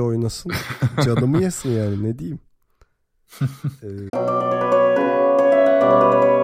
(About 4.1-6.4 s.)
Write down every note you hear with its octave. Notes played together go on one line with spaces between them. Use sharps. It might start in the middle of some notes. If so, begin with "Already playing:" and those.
B2 F#3 G5
D5
D5
C#5
B4
C#5
C#3 F#3 B4
C#5
E5
F#5
B2 G3 D5
C#5
B4
C#5
C#5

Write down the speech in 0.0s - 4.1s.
oynasın. Canımı yesin yani ne diyeyim. Ee,